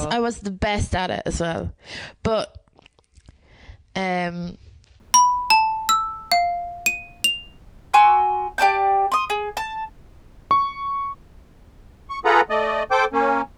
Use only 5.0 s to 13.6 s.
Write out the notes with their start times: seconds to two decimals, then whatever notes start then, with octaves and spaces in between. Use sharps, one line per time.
5.14 B5
5.50 A5
5.89 E6
6.32 F5
6.86 D#7
7.24 F7
7.94 F#4 G#5 C6 E6
8.58 G4 D5 A5 G6
9.12 C6 D#6
9.30 G#4
9.57 A5
10.51 C#6
12.10 C#6
12.25 F4 G#4 A4 B4 F#5 A#5
12.50 A3 D5 D#5
12.91 A4 C5 G5 D6
13.13 A#3 C#4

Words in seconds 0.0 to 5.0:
I was the best at it as well but um